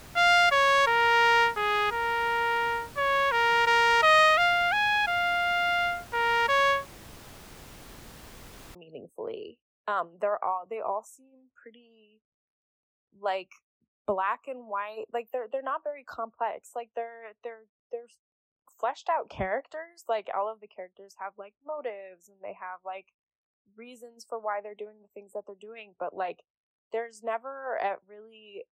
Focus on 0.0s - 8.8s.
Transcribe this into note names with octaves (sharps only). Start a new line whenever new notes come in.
F5
C#5
A#4
G#4
A#4
C#5
A#4
A#4
D#5
F5
G#5
F5
A#4
C#5